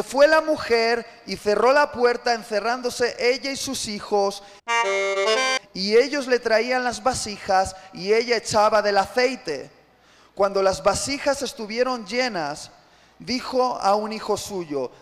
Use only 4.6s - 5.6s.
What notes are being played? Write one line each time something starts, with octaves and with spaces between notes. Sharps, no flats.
A#3
G3
G3
A3
C4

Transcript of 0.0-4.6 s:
fue la mujer y cerró la puerta encerrándose ella y sus hijos